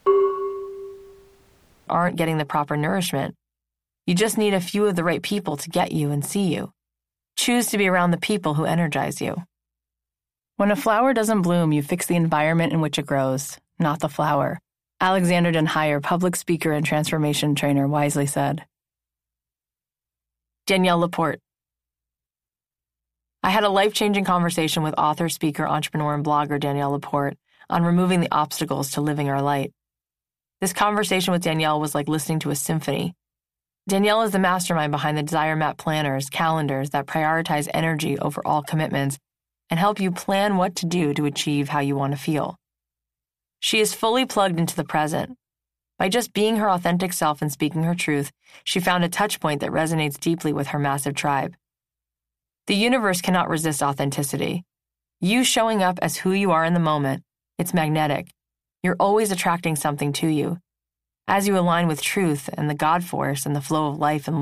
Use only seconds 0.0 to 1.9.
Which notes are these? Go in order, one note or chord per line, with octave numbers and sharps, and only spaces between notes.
G4 C#6